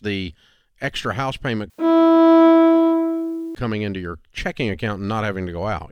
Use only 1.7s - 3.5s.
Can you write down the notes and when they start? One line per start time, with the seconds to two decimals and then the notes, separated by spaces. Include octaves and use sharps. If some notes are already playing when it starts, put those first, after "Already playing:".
1.81 E4